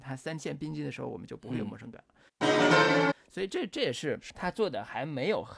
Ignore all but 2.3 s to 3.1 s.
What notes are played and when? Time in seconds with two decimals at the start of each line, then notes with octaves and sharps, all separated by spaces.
2.41 A#2 C#3 D#4
2.58 F#3 A#3 D4
2.70 E3 A4 C5
2.89 C#4